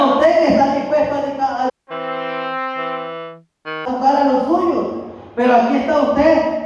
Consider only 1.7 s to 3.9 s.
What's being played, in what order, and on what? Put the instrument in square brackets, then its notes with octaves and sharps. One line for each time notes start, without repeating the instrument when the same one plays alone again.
[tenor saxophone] E3 [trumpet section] C4
[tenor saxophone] E3
D#3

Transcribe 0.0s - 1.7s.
usted que está dispuesto a